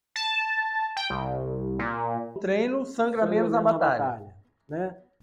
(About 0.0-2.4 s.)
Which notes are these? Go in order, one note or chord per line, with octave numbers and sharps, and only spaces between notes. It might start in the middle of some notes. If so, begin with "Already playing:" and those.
A5
G5
C2
A#2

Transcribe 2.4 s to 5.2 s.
treino, sangra, sangra menos na batalha. né?